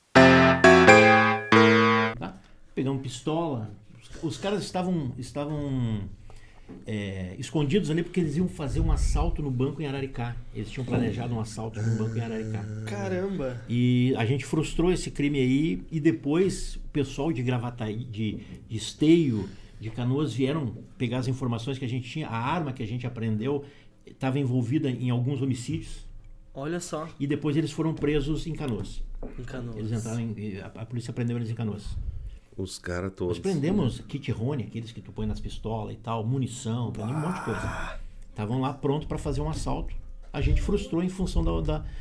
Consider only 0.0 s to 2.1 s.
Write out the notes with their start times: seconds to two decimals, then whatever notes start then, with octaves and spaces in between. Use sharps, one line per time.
0.15 F2 C3 C4 E5 A6
0.64 F2 F#4 E5 G#6
0.87 A2 G#4 C5 G5 G#6 D7
1.52 A2 A#4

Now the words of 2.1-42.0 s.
Tá? Pegamos pistola. Os, os caras estavam. estavam é, escondidos ali porque eles iam fazer um assalto no banco em Araricá. Eles tinham planejado um assalto no banco em Araricá. Caramba. E a gente frustrou esse crime aí e depois o pessoal de Gravataí, de, de Esteio, de Canoas vieram pegar as informações que a gente tinha. A arma que a gente aprendeu estava envolvida em alguns homicídios Olha só. e depois eles foram presos em Canoas. Em Canoas. Eles entraram em, a, a polícia prendeu eles em Canoas. Os caras Nós todos. prendemos kit Rony, aqueles que tu põe nas pistolas e tal, munição, prendemos um monte de coisa. Estavam lá pronto para fazer um assalto. A gente frustrou em função da, da,